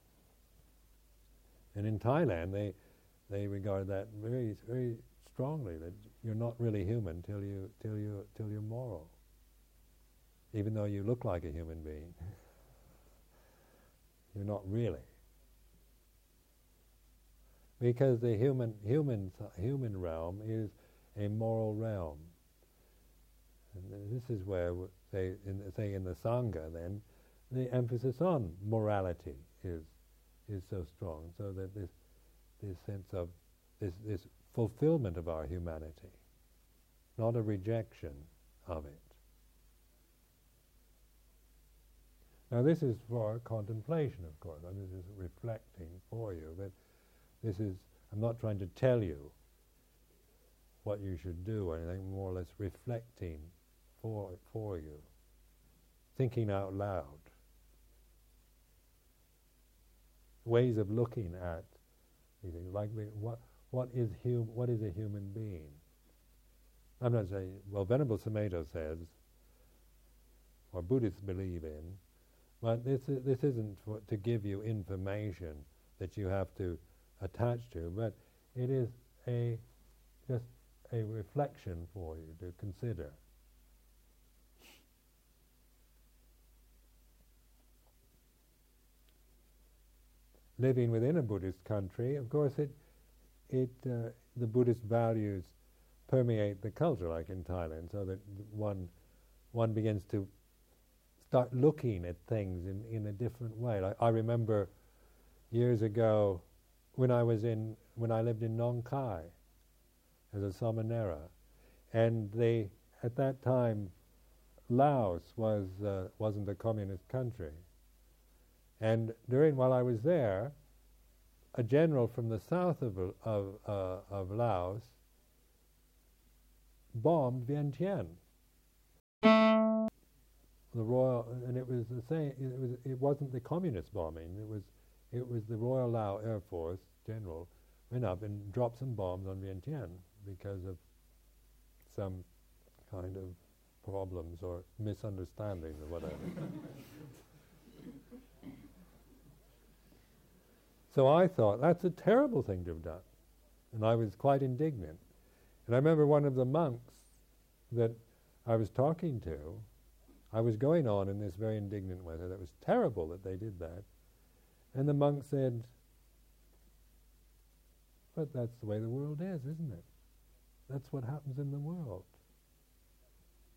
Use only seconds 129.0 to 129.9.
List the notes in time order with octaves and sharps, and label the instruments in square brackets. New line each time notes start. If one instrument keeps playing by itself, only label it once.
[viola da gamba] A3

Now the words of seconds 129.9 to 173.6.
The royal, and it was the same. It was. It wasn't the communist bombing. It was. It was the Royal Lao Air Force general went up and dropped some bombs on Vientiane because of some kind of problems or misunderstandings or whatever. so I thought that's a terrible thing to have done, and I was quite indignant. And I remember one of the monks that I was talking to, I was going on in this very indignant way that it was terrible that they did that. And the monk said, But that's the way the world is, isn't it? That's what happens in the world.